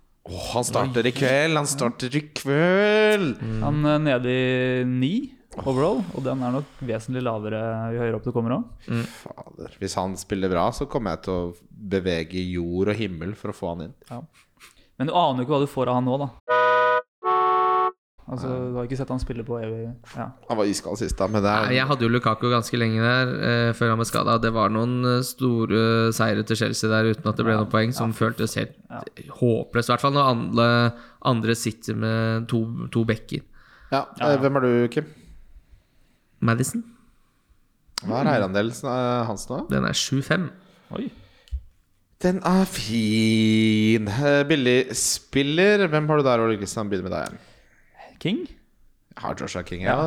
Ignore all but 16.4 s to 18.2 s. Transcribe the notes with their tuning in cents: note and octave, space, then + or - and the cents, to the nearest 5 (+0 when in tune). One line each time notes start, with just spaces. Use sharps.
B4 +0 D#5 +0
F#4 +0 A4 +0